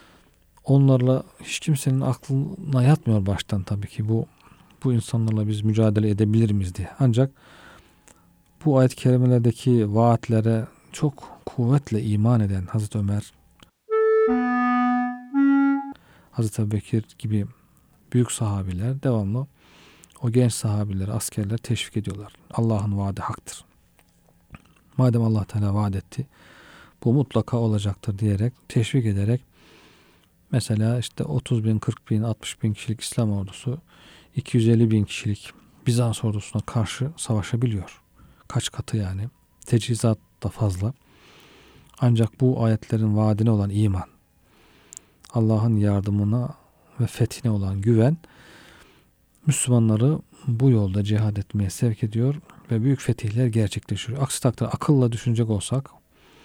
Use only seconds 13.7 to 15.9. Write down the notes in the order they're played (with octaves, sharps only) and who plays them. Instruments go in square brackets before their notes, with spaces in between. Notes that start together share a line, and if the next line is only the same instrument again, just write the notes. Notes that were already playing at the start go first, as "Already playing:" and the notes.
[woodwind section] A4
B3
C#4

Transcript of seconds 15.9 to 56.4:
Hazreti Bekir gibi büyük sahabiler devamlı o genç sahabiler, askerler teşvik ediyorlar. Allah'ın vaadi haktır. Madem Allah Teala vaat etti, bu mutlaka olacaktır diyerek, teşvik ederek mesela işte 30 bin, 40 bin, 60 bin kişilik İslam ordusu 250 bin kişilik Bizans ordusuna karşı savaşabiliyor. Kaç katı yani. Teçhizat da fazla. Ancak bu ayetlerin vaadine olan iman, Allah'ın yardımına ve fethine olan güven Müslümanları bu yolda cihad etmeye sevk ediyor ve büyük fetihler gerçekleşiyor. Aksi takdirde akılla düşünecek olsak